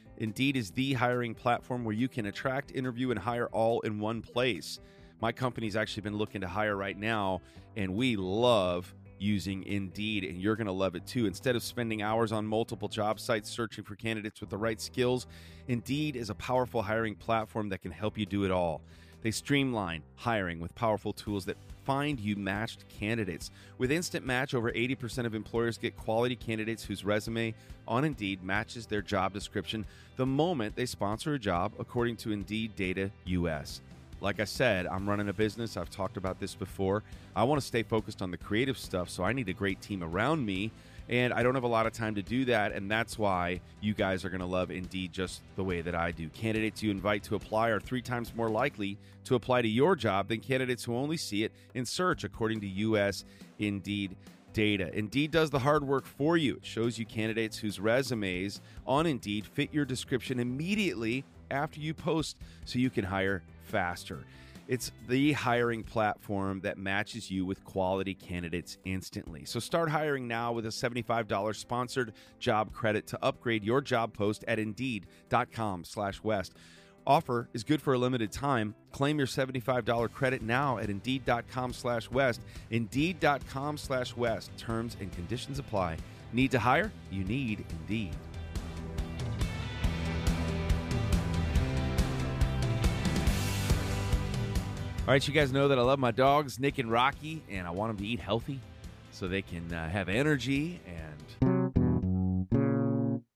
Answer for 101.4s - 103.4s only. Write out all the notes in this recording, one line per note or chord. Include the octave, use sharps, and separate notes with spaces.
C3 F#3
E2 G2 B2
F#2
A#2 C#3